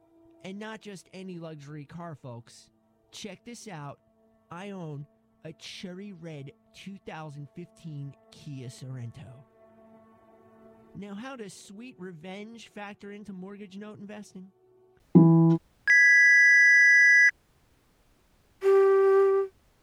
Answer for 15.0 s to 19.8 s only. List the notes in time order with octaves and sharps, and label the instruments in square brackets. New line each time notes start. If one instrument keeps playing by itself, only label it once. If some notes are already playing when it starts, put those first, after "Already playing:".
[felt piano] E3
[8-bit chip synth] G#6 B6
[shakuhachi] G4